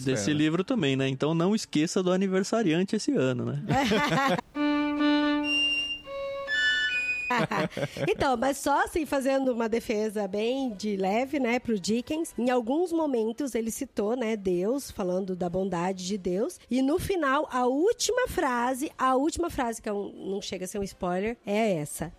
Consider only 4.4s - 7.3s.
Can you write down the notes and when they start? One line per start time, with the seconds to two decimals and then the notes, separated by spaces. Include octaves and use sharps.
4.56 D4
4.98 D4
5.46 F7
6.07 C#5
6.50 F#6 A6
6.92 D#7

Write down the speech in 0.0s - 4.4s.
E desse livro também, né? Então não esqueça do aniversariante esse ano, né?